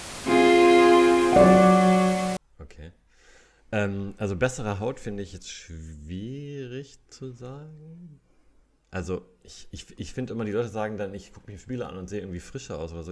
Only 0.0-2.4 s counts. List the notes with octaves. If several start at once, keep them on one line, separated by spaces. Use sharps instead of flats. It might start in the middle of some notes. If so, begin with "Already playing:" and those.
C4 F4 G#4
F#3 D5 F#5